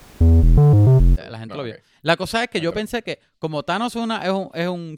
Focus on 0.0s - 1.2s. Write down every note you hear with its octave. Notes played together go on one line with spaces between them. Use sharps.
E2
E1
D3
G#2
C3
F1